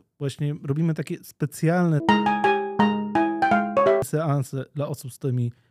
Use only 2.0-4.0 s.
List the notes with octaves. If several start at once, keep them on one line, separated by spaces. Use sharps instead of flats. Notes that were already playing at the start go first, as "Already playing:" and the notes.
Already playing: E4
G#3 A#5
G#5
G4 G#5
G#3 A#5
E4 G#5
G5
G#3 F5
C#5
G4 E5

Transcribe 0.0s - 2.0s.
właśnie robimy takie specjalne